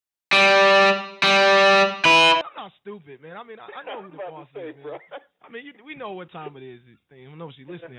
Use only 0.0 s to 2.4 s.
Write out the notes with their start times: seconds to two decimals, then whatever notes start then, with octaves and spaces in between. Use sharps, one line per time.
0.33 G3
1.23 G3
2.05 E4 B4